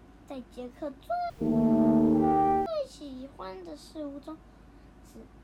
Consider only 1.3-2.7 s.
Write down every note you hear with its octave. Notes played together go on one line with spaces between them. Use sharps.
D#2 A3
G4